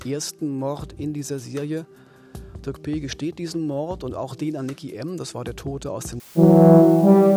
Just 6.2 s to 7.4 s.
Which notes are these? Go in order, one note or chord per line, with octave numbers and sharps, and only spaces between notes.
E3 F#3
G3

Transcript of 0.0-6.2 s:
ersten Mord in dieser Serie. Dirk P. gesteht diesen Mord und auch den an Nicky M., das war der Tote aus dem